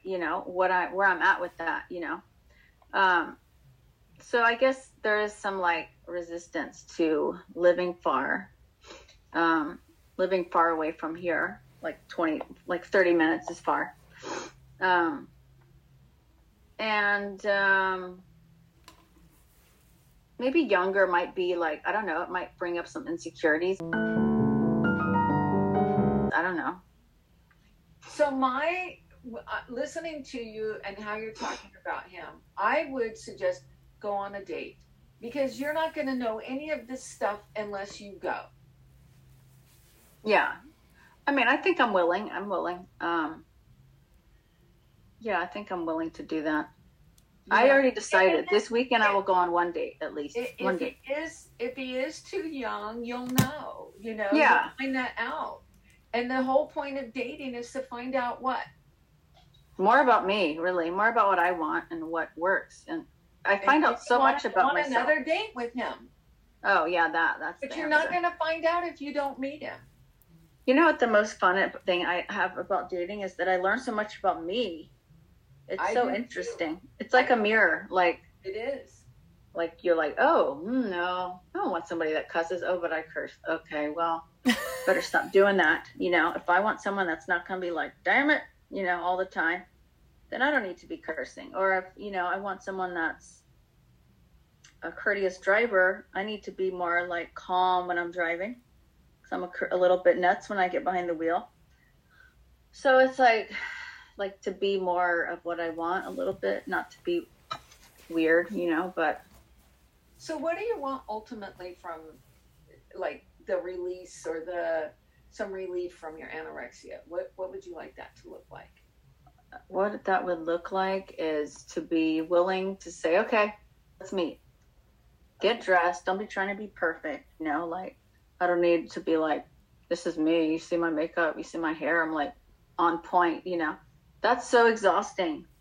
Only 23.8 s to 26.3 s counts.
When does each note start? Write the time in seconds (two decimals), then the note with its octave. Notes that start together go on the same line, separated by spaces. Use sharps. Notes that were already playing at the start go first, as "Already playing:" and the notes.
Already playing: E3
23.93 A3 F#6
24.16 D2
24.39 C#3
24.61 E3
24.84 G2 F6
25.00 D#6
25.07 G2
25.14 A#5
25.29 D3 A#5
25.52 G3
25.74 G#3 F#5
25.97 C#2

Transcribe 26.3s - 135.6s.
I don't know. So my uh, listening to you and how you're talking about him, I would suggest go on a date because you're not going to know any of this stuff unless you go. Yeah. I mean, I think I'm willing. I'm willing. Um, yeah, I think I'm willing to do that. I already decided this weekend I will go on one date at least. If, one date. he is if he is too young, you'll know. You know, Yeah. You'll find that out. And the whole point of dating is to find out what. More about me, really. More about what I want and what works. And I find if out so much about on myself. another date with him, Oh yeah, that that's. but you're not going to find out if you don't meet him. You know what the most fun thing I have about dating is that I learn so much about me. It's I so do too. interesting. It's like a mirror. Like It is. like you're like, oh mm, no, I don't want somebody that cusses. Oh, but I curse. Okay, well, better stop doing that. You know, if I want someone that's not gonna be like, damn it, you know, all the time, then I don't need to be cursing. Or if you know, I want someone that's a courteous driver, I need to be more like calm when I'm driving. Cause I'm a, a little bit nuts when I get behind the wheel. So it's like, like to be more of what I want a little bit, not to be weird, you know, but So, what do you want ultimately from, like, the release or the some relief from your anorexia? What What would you like that to look like? what that would look like is to be willing to say, okay, let's meet. Get dressed. Don't be trying to be perfect. You know, like I don't need to be like, this is me. You see my makeup, you see my hair. I'm like on point. You know, that's so exhausting.